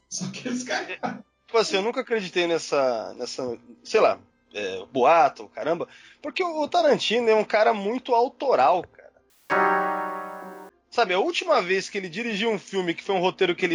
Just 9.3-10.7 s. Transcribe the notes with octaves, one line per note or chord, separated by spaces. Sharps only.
F#3 G3 D#4 C#5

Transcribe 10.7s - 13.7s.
Sabe, a última vez que ele dirigiu um filme que foi um roteiro que ele